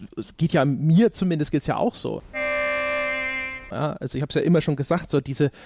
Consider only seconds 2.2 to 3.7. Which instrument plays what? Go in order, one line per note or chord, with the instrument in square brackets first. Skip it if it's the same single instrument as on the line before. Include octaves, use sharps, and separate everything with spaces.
[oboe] C4 [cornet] D5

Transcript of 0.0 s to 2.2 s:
es geht ja mir zumindest geht's ja auch so.